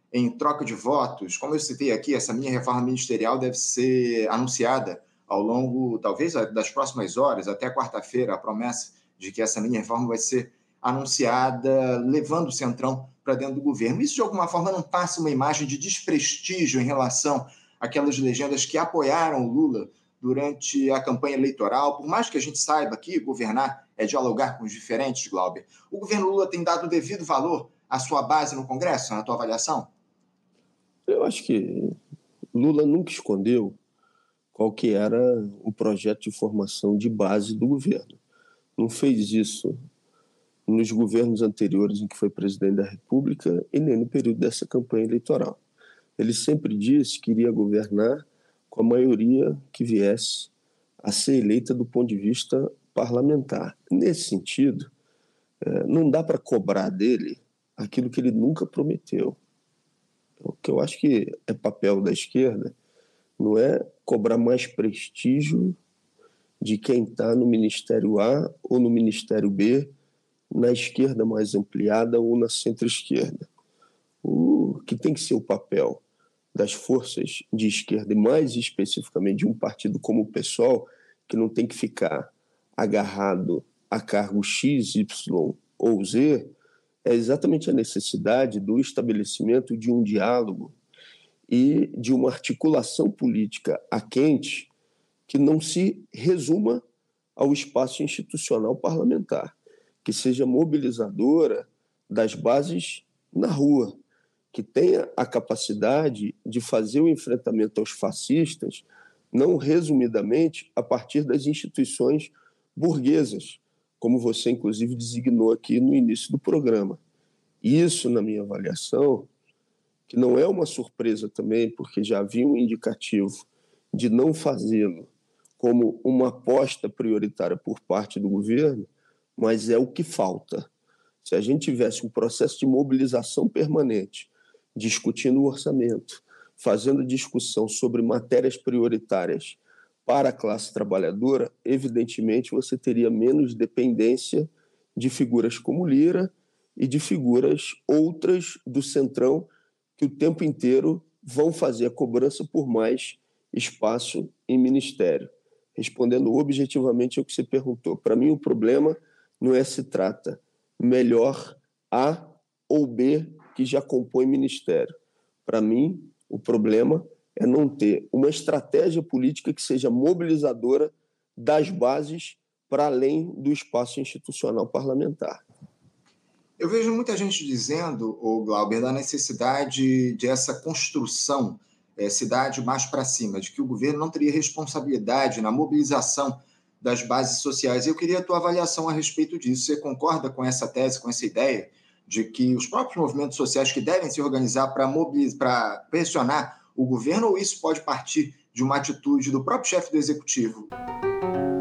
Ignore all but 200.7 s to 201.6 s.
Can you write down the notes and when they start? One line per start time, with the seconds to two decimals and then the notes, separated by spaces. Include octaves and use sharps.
200.72 B3
200.88 A#4
201.03 G4
201.22 F#3
201.34 C#3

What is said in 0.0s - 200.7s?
em troca de votos, como eu citei aqui, essa minha reforma ministerial deve ser anunciada ao longo, talvez, das próximas horas, até quarta-feira, a promessa de que essa mini reforma vai ser anunciada, levando o Centrão para dentro do governo. Isso, de alguma forma, não passa uma imagem de desprestígio em relação àquelas legendas que apoiaram o Lula durante a campanha eleitoral, por mais que a gente saiba que governar é dialogar com os diferentes, Glauber, o governo Lula tem dado o devido valor à sua base no Congresso, na tua avaliação? Eu acho que Lula nunca escondeu qual que era o projeto de formação de base do governo. Não fez isso nos governos anteriores em que foi presidente da República e nem no período dessa campanha eleitoral. Ele sempre disse que iria governar com a maioria que viesse a ser eleita do ponto de vista parlamentar. Nesse sentido, é, não dá para cobrar dele aquilo que ele nunca prometeu. O que eu acho que é papel da esquerda não é cobrar mais prestígio de quem está no Ministério A ou no Ministério B, na esquerda mais ampliada ou na centro-esquerda. O que tem que ser o papel das forças de esquerda, e mais especificamente de um partido como o PSOL, que não tem que ficar agarrado a cargo X, Y ou Z, é exatamente a necessidade do estabelecimento de um diálogo e de uma articulação política a quente que não se resuma ao espaço institucional parlamentar, que seja mobilizadora das bases na rua, que tenha a capacidade de fazer o enfrentamento aos fascistas, não resumidamente a partir das instituições burguesas, como você inclusive designou aqui no início do programa. Isso, na minha avaliação, que não é uma surpresa também, porque já havia um indicativo de não fazê-lo como uma aposta prioritária por parte do governo, mas é o que falta. Se a gente tivesse um processo de mobilização permanente, discutindo o orçamento, fazendo discussão sobre matérias prioritárias para a classe trabalhadora, evidentemente você teria menos dependência de figuras como Lira e de figuras outras do Centrão que o tempo inteiro vão fazer a cobrança por mais espaço em ministério. Respondendo objetivamente ao que você perguntou, para mim o problema não é se trata melhor A ou B que já compõe ministério. Para mim, o problema é não ter uma estratégia política que seja mobilizadora das bases para além do espaço institucional parlamentar. Eu vejo muita gente dizendo, o Glauber, da necessidade de essa construção é, cidade mais para cima, de que o governo não teria responsabilidade na mobilização das bases sociais. Eu queria a tua avaliação a respeito disso. Você concorda com essa tese, com essa ideia de que os próprios movimentos sociais que devem se organizar para para pressionar o governo, ou isso pode partir de uma atitude do próprio chefe do executivo